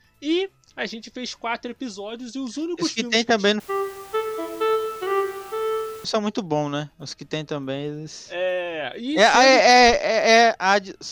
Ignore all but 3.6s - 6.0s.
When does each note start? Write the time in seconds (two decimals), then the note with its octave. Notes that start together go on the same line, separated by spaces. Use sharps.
3.69 G4
4.14 A4
4.38 E4
4.61 A4
5.02 F#4
5.07 G4
5.52 A4